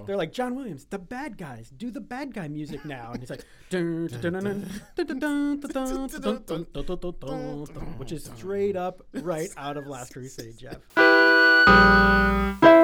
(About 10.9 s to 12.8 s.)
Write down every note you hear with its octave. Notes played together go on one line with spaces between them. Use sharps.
E4 G4 B4 F#6
A#1 G3 D#6
E4 C5 E5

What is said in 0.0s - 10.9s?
They're like John Williams, the bad guys. Do the bad guy music now, and he's like, which is straight up right out of Last Crusade, Jeff.